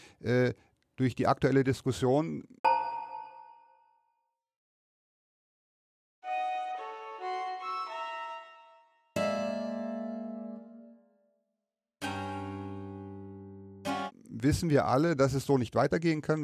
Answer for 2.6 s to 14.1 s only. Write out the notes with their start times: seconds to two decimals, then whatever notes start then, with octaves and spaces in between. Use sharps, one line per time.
2.65 C5 A5 A#5
6.24 D#5 F#5
6.77 A4 C#5
7.20 F#4 C6
7.60 C#6 E6
7.89 E5 A#5
9.16 G#3 A#3 D5 E5
12.02 G2 C#4 G5 A#5
13.85 G3 C#4 F4 F#4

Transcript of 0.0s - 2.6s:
äh, durch die aktuelle Diskussion